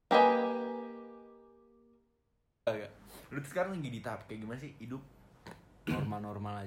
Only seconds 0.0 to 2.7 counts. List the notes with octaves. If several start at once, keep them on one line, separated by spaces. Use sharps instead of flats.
A#3 G4 B4 D#5 G#5